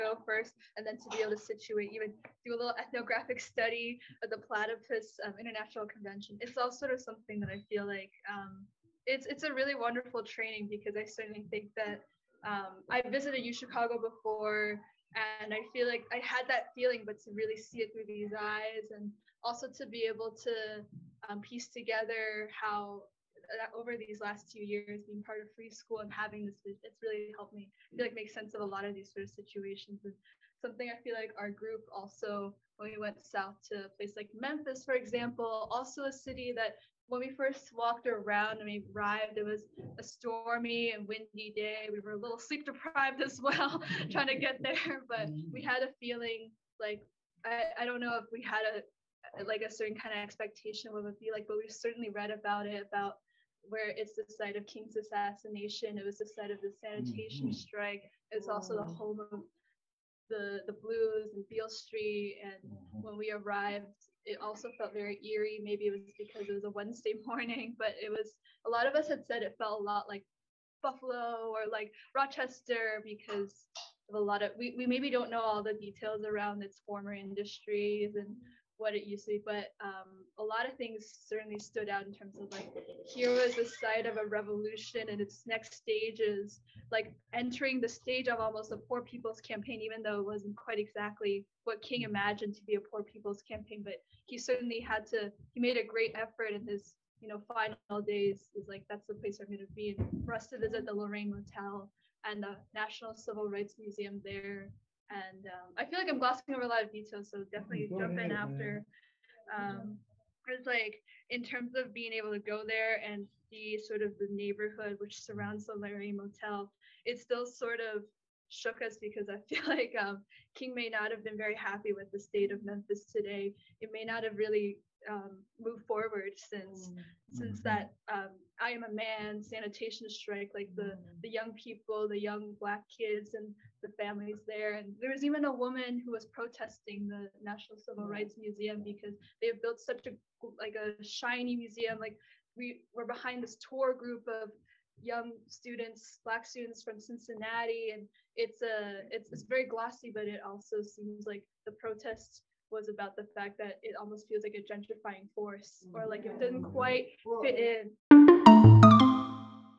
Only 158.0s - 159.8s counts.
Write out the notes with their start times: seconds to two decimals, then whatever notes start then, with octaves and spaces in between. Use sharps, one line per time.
158.11 D4
158.28 F4
158.46 A3 A#5
158.64 A2
158.83 A3 D#6
158.91 D6
159.00 C4 C6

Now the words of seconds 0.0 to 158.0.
first, and then to be able to situate, even do a little ethnographic study of the Platypus um, International Convention. It's all sort of something that I feel like um, it's it's a really wonderful training because I certainly think that um, I visited U Chicago before and I feel like I had that feeling, but to really see it through these eyes, and also to be able to um, piece together how over these last two years being part of free school and having this, it's really helped me I feel like make sense of a lot of these sort of situations. And something I feel like our group also, when we went south to a place like Memphis, for example, also a city that when we first walked around and we arrived, it was a stormy and windy day. We were a little sleep deprived as well, trying to get there, but we had a feeling like I, I don't know if we had a like a certain kind of expectation what it would be like, but we've certainly read about it about where it's the site of King's assassination. It was the site of the sanitation Mhm. strike. It's also the home of the the blues and Beale Street. And when we arrived, it also felt very eerie. Maybe it was because it was a Wednesday morning, but it was a lot of us had said it felt a lot like Buffalo or like Rochester because of a lot of we, we maybe don't know all the details around its former industries and what it used to be, but um, a lot of things certainly stood out in terms of like here was the site of a revolution and its next stages, like entering the stage of almost a poor people's campaign, even though it wasn't quite exactly what King imagined to be a poor people's campaign, but he certainly had to, he made a great effort in his, you know, final days is like, that's the place I'm gonna be. And for us to visit the Lorraine Motel and the National Civil Rights Museum there. And um, I feel like I'm glossing over a lot of details, so definitely Go jump in after. Um, it's like in terms of being able to go there and see sort of the neighborhood which surrounds the Lorraine Motel, it still sort of shook us because I feel like um, King may not have been very happy with the state of Memphis today. It may not have really um, moved forward since since that um, I am a man sanitation strike, like the the young people, the young black kids and the families there. And there was even a woman who was protesting the National Civil Rights Museum because they have built such a like a shiny museum. Like we were behind this tour group of young students, black students from Cincinnati, and it's a it's it's very glossy, but it also seems like the protest was about the fact that it almost feels like a gentrifying force, or like it mm-hmm. doesn't mm-hmm. quite fit in.